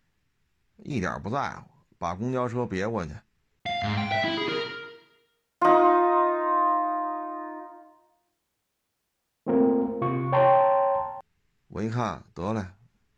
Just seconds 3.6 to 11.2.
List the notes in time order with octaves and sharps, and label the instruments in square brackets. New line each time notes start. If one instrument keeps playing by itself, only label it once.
[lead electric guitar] F5
G#2
G5
E5
E4
G#4
A#4
[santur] D#4 F4
[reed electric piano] A3 A#3 C4 F4 A#4
C3 F4 C#6
C#5 G5 A5 A#5 C6